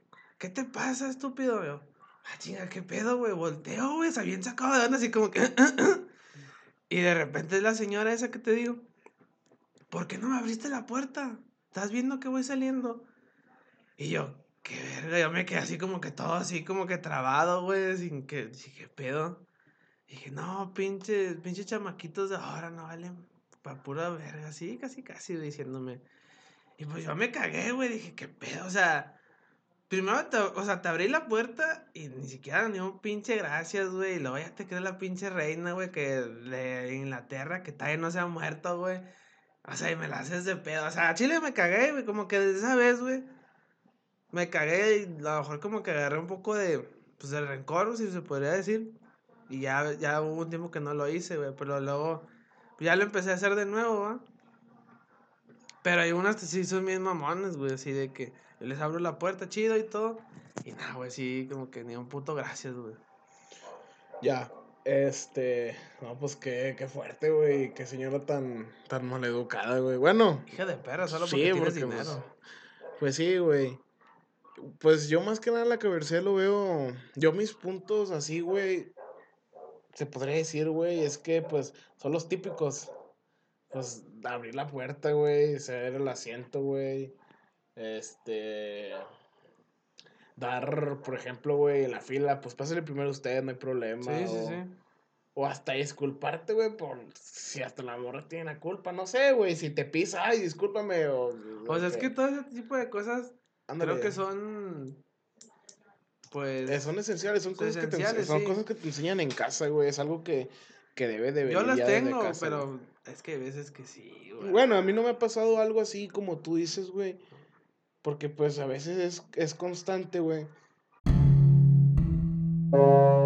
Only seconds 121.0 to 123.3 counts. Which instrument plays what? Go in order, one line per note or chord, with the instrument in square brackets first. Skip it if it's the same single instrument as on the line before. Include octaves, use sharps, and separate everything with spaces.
[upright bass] C#3 F3
E3
[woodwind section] C#3